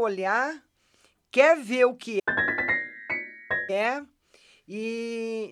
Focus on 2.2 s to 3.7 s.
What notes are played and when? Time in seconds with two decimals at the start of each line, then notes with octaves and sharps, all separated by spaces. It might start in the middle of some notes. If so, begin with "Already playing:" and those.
2.27 G6 A6
2.37 G#6 A#6
2.48 A6 B6
2.58 A6 B6
2.68 A#6 C7
3.10 B6 C#7
3.51 G#6 A#6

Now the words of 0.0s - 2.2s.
olhar, quer ver o que